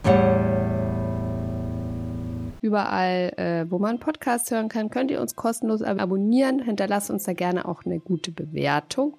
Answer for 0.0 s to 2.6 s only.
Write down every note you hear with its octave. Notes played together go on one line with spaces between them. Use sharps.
E2 A2 G3 C#5 F#5